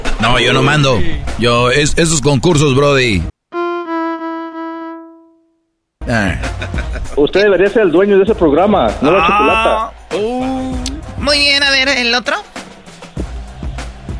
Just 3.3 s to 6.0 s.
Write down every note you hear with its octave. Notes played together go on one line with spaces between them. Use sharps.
F4
E4
E4
E4